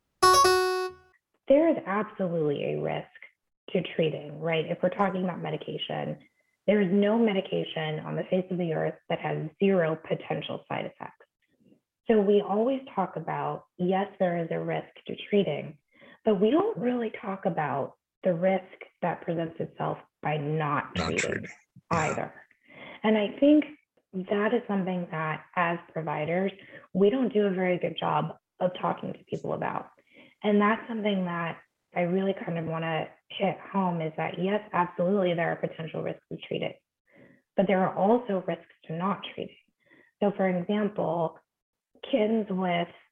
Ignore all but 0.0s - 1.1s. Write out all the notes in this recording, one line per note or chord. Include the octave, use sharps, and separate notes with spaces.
F#4
C#5
F#4